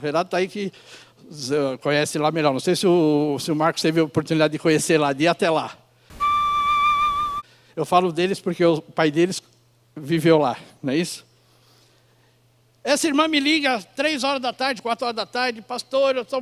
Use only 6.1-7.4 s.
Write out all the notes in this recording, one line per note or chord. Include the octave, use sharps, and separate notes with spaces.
D6